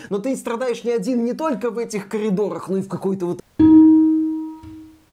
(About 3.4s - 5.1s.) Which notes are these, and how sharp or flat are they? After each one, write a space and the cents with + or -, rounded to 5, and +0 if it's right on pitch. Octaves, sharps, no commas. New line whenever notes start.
D#4 +25